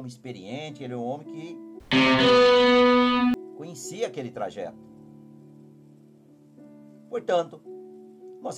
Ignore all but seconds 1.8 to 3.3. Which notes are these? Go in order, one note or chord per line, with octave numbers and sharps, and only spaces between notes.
C3
B3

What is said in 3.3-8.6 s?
conhecia aquele trajeto. Portanto, nós